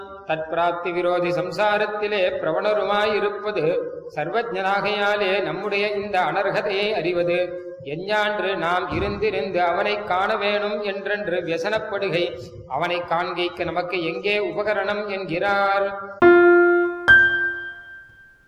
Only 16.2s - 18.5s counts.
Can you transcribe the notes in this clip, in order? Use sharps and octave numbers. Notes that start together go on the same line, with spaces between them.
F4
G6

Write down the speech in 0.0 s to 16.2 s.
தற்பிராப்தி விரோதி சம்சாரத்திலே பிரவணருமாயிருப்பது சர்வஜனாகையாலே நம்முடைய இந்த அனர்ஹதையை அறிவது. எஞ்ஞான்று நாம் இருந்திருந்து அவனைக் காண வேணும் என்றென்று வியசனப்படுகை அவனை காண்கைக்கு நமக்கு எங்கே உபகரணம் என்கிறார்?